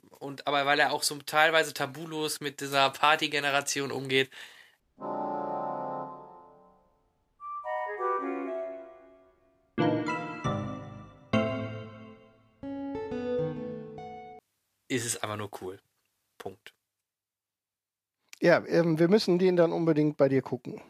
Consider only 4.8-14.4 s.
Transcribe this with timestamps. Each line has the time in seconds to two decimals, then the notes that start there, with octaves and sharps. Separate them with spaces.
4.99 D3 F3 F#3 G#3 C4
7.39 D6
7.64 D#5 F#5 A#5 B5
7.84 G#4
7.98 F#4 G4 B4 D6
8.19 C#4 F4 F#4
8.46 E5
9.78 A#2 D3 E3 A#3 D#4
10.06 F5 B5 E6
10.44 G#1 G#2 C3 D5
11.33 A2 A3 C4 C6 C#6 F6
12.63 C#4
12.95 A4
13.11 B3
13.39 D#3
13.56 A3
13.98 F#5